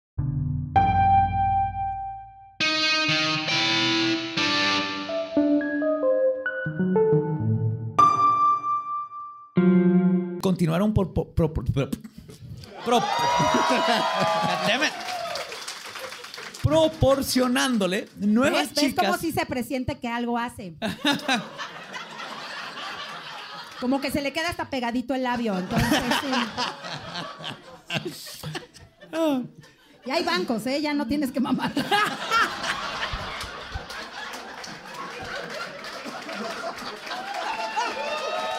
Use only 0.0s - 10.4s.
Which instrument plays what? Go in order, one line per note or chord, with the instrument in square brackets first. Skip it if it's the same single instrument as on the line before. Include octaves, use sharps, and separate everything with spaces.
[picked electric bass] F1 B2 D3
[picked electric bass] A1 F#2 A#2 [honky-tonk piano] G5
[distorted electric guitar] D#4
D#3
E4 G5
G3 D4
[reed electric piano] E5
D4
G#6
D#5
C5
F#6
D#3
F#3
A4
D#3
A2
A#2
[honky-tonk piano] D6
[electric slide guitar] F3 [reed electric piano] F#3